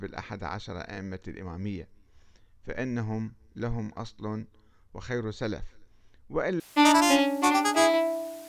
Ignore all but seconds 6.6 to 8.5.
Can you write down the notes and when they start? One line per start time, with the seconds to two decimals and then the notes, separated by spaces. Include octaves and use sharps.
6.77 D4
6.85 D#4
6.94 E4
7.02 F4
7.10 C#4
7.43 D4 F#4
7.54 G4
7.64 G#4
7.75 E4 G#4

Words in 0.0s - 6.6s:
الأحد عشر أئمة الإمامية فإنهم لهم أصل وخير سلف. وإن